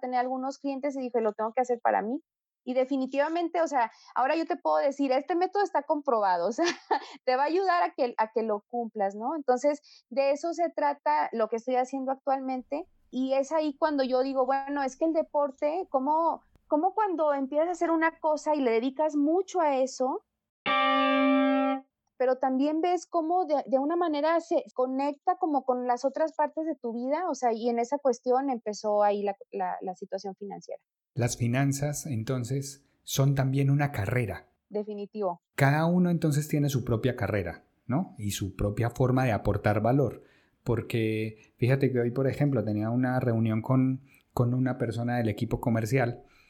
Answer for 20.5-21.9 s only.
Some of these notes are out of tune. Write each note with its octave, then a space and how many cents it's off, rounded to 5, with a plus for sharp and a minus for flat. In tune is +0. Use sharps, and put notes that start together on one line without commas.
C4 +40 D5 +0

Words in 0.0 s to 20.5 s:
tener algunos clientes y dije, lo tengo que hacer para mí. Y definitivamente, o sea, ahora yo te puedo decir, este método está comprobado, o sea, te va a ayudar a que, a que lo cumplas, ¿no? Entonces, de eso se trata lo que estoy haciendo actualmente. Y es ahí cuando yo digo, bueno, es que el deporte, como, como cuando empiezas a hacer una cosa y le dedicas mucho a eso,